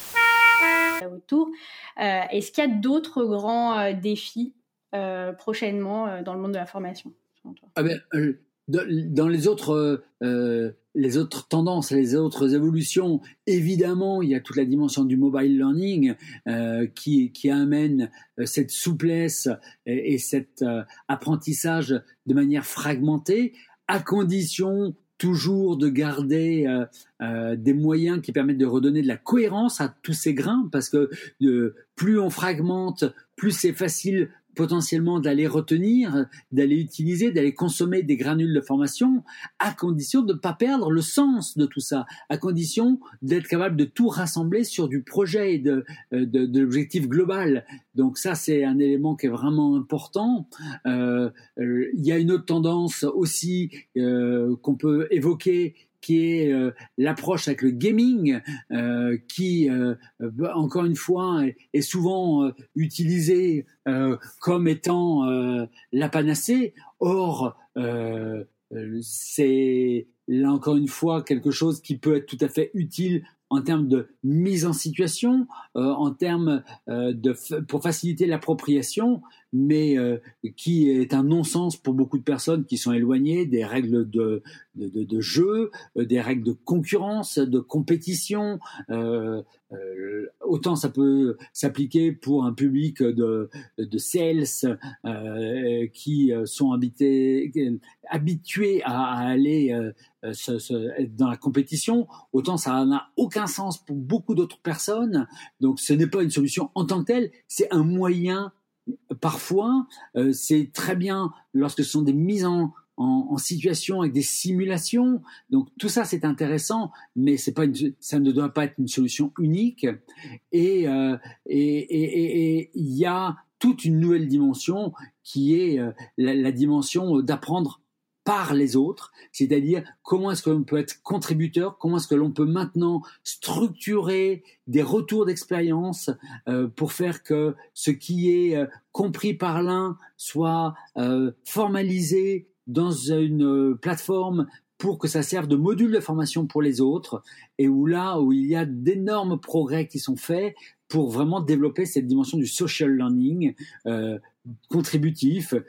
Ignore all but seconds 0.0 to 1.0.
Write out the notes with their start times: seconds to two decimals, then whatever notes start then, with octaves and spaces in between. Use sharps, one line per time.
0.16 A#4
0.61 E4